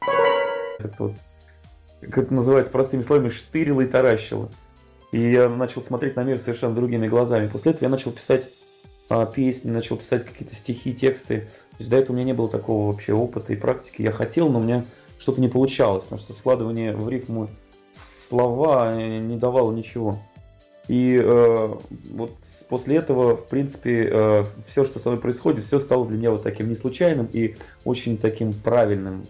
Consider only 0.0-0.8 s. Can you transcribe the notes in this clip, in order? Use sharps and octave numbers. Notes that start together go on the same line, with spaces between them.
B5
C#5
B4
A#4
B5